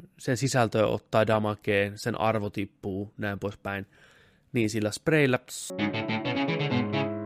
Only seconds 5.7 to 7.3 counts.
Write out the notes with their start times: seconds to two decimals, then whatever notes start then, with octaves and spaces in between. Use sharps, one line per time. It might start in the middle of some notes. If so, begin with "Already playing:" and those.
Already playing: F#3 C#4
5.79 G#2 D3
5.94 A2
6.02 E4
6.09 A2
6.25 B2 C#4
6.36 C#3
6.48 E3 G#3
6.59 D3
6.70 G#2 B2
6.93 C#3 E4